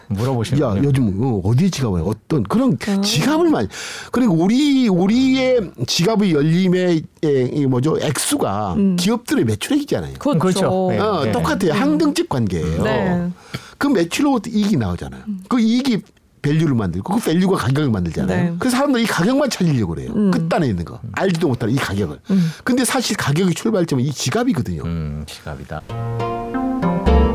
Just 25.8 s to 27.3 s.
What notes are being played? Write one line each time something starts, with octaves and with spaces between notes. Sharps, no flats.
A#2
A#3 F4
C4
F3 G3
C#2 E3 A#3 A4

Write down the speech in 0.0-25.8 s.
물어보시는 야? 요즘 어, 어디에 지갑을 어떤 그런 아. 지갑을 많이 그리고 우리 우리의 지갑의 열림의 에, 이 뭐죠 액수가 기업들의 매출액이잖아요. 그렇죠. 그렇죠. 네. 어, 똑같아요. 항등식 관계예요. 네. 그 매출로 이익이 나오잖아요. 그 이익이 value를 만들고 그 value가 가격을 만들잖아요. 네. 그래서 사람들이 이 가격만 찾으려고 그래요. 음. 끝단에 있는 거. 알지도 못하는 이 가격을. 근데 사실 가격의 출발점은 이 지갑이거든요. 음, 지갑이다.